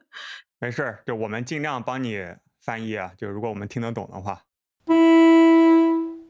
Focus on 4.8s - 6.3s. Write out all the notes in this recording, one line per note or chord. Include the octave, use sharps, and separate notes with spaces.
E4